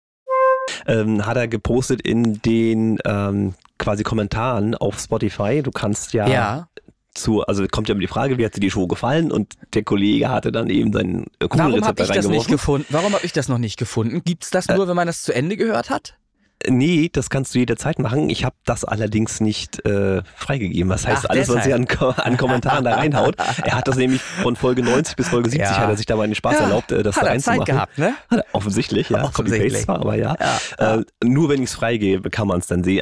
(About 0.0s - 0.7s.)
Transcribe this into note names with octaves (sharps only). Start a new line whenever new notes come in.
C5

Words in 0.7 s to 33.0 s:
ähm, hat er gepostet in den ähm, quasi Kommentaren auf Spotify. Du kannst ja, Ja. zu, also kommt ja immer die Frage, wie hat dir die Show gefallen? Und der Kollege hatte dann eben sein äh, Warum habe Kuchenrezept da ich das nicht gefunden? Warum habe ich das noch nicht gefunden? Gibt's das nur, wenn man das zu Ende gehört hat? Nee, das kannst du jederzeit machen. Ich habe das allerdings nicht äh, freigegeben. Was heißt, Ach, alles, was er an, deshalb. Ko- an Kommentaren da reinhaut. Er hat das nämlich von Folge 90 bis Folge 70 Ja. hat er sich dabei den Spaß Ja, erlaubt, äh, das hat da er reinzumachen. Zeit gehabt, ne? Hat er offensichtlich, ja. Offensichtlich. Zwar, aber ja. Ja, Äh, nur wenn ich es freigebe, kann man es dann sehen.